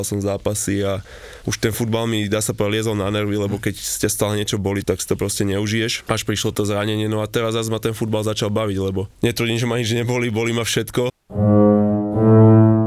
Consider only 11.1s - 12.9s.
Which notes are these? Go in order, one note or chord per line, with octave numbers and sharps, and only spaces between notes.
G#2
A2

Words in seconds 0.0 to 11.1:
som zápasy a už ten futbal mi dá sa povedať liezol na nervy, lebo keď ste stále niečo boli, tak si to proste neužiješ. Až prišlo to zranenie, no a teraz zase ma ten futbal začal baviť, lebo netvrdím, že ma nič neboli, boli ma všetko,